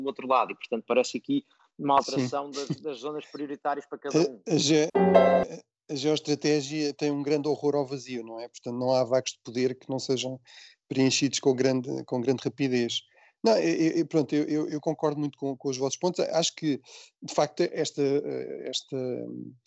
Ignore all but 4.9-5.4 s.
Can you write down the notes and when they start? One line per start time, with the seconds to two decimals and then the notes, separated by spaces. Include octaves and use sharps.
4.95 F#2 G4
4.99 F#3
5.14 C5 E5